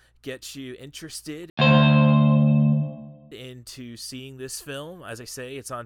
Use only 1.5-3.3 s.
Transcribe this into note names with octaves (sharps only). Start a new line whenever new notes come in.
D2 C5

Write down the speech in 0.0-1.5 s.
get you interested